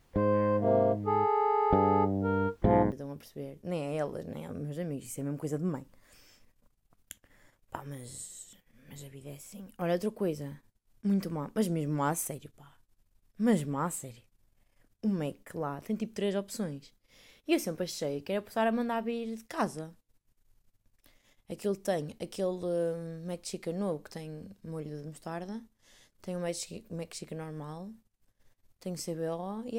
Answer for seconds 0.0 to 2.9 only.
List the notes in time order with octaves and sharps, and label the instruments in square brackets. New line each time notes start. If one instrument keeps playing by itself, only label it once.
[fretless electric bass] G#2 [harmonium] C5
[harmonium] C3 A#3
G#4 A4
[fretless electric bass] G2
[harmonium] A#4
[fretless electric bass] B1 G#2 [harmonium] F3 F4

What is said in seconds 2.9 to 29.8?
estão a perceber? Nem a elas, nem a meus amigos, isso é a mesma coisa de mãe. Pá, mas. Mas a vida é assim. Olha, outra coisa. Muito má. Mas mesmo má a sério, pá. Mas má a sério. O Mac lá tem tipo três opções. E eu sempre achei que era passar a mandar vir de casa. Aquilo tem aquele uh, Mac Chicken novo que tem molho de mostarda. Tem o Mac Chicken normal. Tem o CBO e